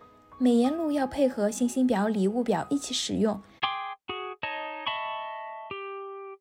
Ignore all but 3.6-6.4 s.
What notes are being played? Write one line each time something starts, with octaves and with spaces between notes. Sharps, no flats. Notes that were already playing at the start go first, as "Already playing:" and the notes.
G#4 G5 C6 D6
F#4 G#4
D#4 C#5 D#5 A5
D#5 E5 A5 B5 C#6
G4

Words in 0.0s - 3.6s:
美颜录要配合星星表、礼物表一起使用。